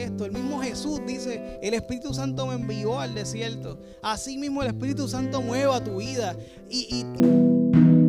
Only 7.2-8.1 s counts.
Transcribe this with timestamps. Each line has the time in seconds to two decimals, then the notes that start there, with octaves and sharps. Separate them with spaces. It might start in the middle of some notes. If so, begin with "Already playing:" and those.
Already playing: E3 G3 B3 E4
7.73 E3 B3 D#4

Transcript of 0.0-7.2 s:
esto. El mismo Jesús dice, el Espíritu Santo me envió al desierto. Así mismo el Espíritu Santo mueva tu vida y,